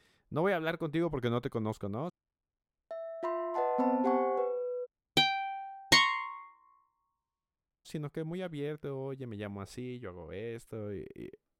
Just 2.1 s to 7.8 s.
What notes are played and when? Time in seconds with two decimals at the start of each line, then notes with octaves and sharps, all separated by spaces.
2.91 E5
3.23 F4 E5 B5 C6
3.54 B4 D#5 F#5 A5 C6
3.78 B3 C4 C5 A5 B5
4.04 G4 C5 F#5 G#5 C#6
4.37 B4
5.17 G5
5.92 A#5 C6 C#6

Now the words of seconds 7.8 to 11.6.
Sino que muy abierto, oye, me llamo así, yo hago esto, y,